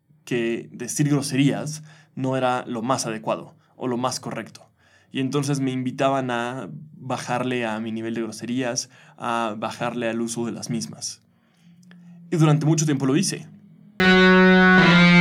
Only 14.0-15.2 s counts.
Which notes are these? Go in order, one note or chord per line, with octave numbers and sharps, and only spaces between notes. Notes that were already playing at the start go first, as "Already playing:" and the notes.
Already playing: F#3
E3
F3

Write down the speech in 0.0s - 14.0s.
que decir groserías no era lo más adecuado o lo más correcto. Y entonces me invitaban a bajarle a mi nivel de groserías, a bajarle al uso de las mismas. Y durante mucho tiempo lo hice.